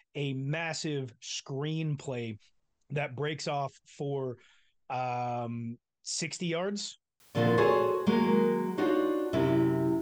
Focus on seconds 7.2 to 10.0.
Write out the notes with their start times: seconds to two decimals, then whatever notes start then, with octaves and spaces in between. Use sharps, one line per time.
7.35 A#2 D3 D#3 F3 A#3 C4
7.58 F#4 G#4 A4 C5 C#5 G#5
8.06 D#3 F#3 G#3 A#3
8.78 D4 D#4 F4 F#4 C5 C#5
9.33 F#2 C3 E4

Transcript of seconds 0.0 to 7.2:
a massive screenplay that breaks off for um, 60 yards.